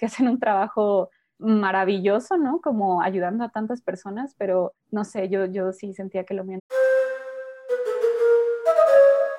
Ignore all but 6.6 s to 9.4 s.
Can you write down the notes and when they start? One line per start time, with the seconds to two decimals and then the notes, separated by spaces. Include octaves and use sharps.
6.72 C5
7.69 B4
7.85 A4
8.01 A#4
8.17 A#4
8.65 E5
8.76 D#5
8.87 C#5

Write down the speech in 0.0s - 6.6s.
que hacen un trabajo maravilloso, ¿no? Como ayudando a tantas personas, pero no sé, yo, yo sí sentía que lo mío